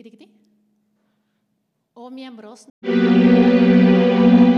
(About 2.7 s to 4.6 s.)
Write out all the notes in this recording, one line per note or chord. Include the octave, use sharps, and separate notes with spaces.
F#3 A#3 B3 G4 B4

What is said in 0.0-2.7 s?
tiqui ti, o miembros